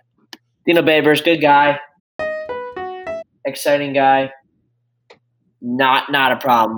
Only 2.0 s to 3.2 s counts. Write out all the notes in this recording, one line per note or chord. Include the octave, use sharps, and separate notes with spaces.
D#5
B4
F#4
E5